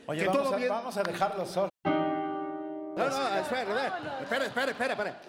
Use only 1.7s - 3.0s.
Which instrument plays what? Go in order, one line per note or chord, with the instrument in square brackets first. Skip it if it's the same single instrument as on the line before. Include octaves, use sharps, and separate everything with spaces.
[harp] D4 D#4 G4